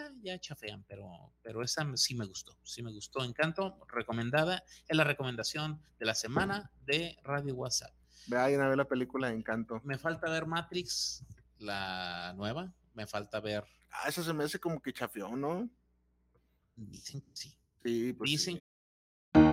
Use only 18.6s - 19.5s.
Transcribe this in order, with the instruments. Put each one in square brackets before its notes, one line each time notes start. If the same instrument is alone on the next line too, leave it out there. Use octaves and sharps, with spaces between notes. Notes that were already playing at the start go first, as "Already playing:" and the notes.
[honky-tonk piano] D#2 [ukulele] D#4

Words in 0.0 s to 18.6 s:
ya chafean, pero, pero esa sí me gustó. Sí me gustó. Encanto, recomendada. Es la recomendación de la semana de Radio WhatsApp. Vayan a ver la película de Encanto. Me falta ver Matrix, la nueva. Me falta ver. Ah, esa se me hace como que chafión, ¿no? Dicen que sí. Sí, pues Dicen sí.